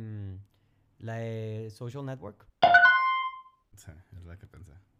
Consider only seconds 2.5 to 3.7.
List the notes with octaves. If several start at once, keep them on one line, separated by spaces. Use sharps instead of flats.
F5
F#6
C6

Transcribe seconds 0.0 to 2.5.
Mm, la de Social Network.